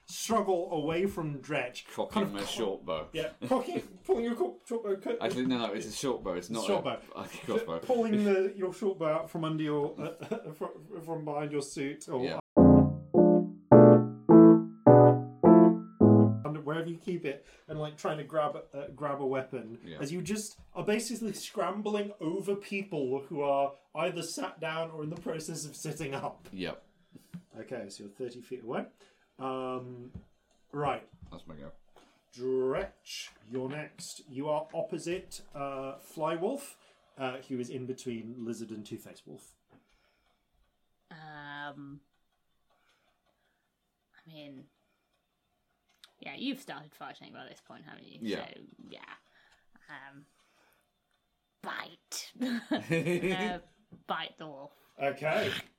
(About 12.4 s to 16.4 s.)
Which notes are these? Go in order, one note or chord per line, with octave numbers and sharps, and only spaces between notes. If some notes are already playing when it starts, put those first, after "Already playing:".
F2 D3 F3 G#3 D4
F3 G#3 D4 F4
B2 A3 D4 F4 G#4
E3 A3 E4
B2 B3 D4 G#4
F3 A3 E4 A4
A2 G#3 B3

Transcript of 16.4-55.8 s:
under wherever you keep it, and like trying to grab uh, grab a weapon Yeah. as you just are basically scrambling over people who are either sat down or in the process of sitting up. Yep, Okay, so you're thirty feet away. Um, right, that's my go. Dretch, you're next. You are opposite uh, Flywolf, uh, who is in between Lizard and Two Face Wolf. Um, I mean, yeah, you've started fighting by this point, haven't you? Yeah. So yeah, um, bite, uh, bite the wolf, Okay,